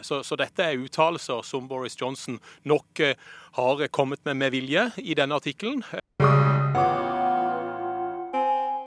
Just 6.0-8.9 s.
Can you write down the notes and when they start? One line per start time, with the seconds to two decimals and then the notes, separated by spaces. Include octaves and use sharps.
6.20 B1 C#3 G3 G#3 D#6
6.75 A1 B3 F4 F#5 D6
8.33 C4 G#5